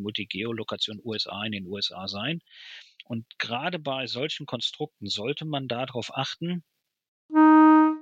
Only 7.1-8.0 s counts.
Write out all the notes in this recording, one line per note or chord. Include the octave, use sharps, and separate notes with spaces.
D#4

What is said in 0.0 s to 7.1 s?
Multigeo-Lokation USA in den USA sein. Und gerade bei solchen Konstrukten sollte man darauf achten,